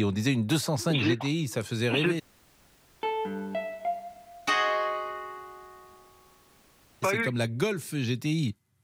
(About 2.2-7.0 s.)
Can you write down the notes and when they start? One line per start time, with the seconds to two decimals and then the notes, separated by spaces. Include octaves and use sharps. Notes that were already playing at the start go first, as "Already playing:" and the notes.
3.03 A4
3.25 G2
3.55 E5
3.85 F5
4.47 F#4 G#4 C5 D#5 F#5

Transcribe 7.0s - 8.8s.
C'est eu- comme la Golf GTI.